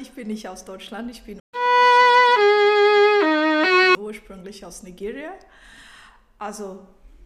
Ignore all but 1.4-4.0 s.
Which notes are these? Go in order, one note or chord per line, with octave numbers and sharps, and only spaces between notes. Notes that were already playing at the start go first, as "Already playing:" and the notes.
B4
G#4
D#4
F#4